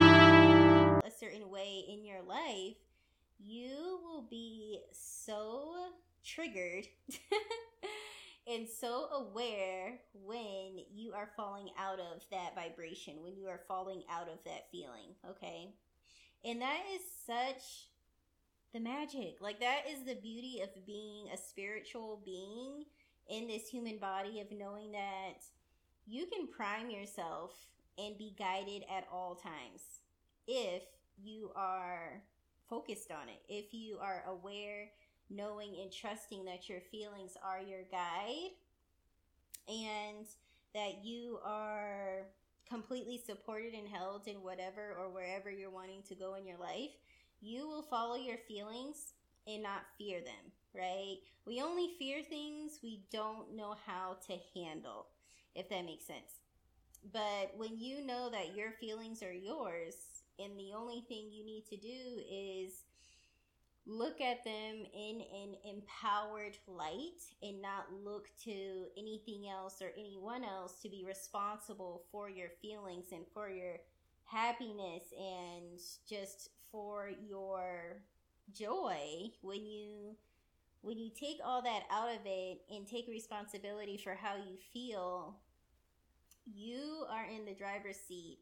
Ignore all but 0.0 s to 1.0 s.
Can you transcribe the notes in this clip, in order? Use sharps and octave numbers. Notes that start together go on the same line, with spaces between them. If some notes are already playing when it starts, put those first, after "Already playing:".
Already playing: G2 E3 D#4 E4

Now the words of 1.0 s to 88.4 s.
a certain way in your life, you will be so triggered and so aware when you are falling out of that vibration, when you are falling out of that feeling, okay? And that is such the magic. Like, that is the beauty of being a spiritual being in this human body, of knowing that you can prime yourself and be guided at all times if you are focused on it, if you are aware knowing and trusting that your feelings are your guide and that you are completely supported and held in whatever or wherever you're wanting to go in your life, you will follow your feelings and not fear them, right? We only fear things we don't know how to handle, if that makes sense. But when you know that your feelings are yours and the only thing you need to do is look at them in an empowered light and not look to anything else or anyone else to be responsible for your feelings and for your happiness and just for your joy. When you when you take all that out of it and take responsibility for how you feel you are in the driver's seat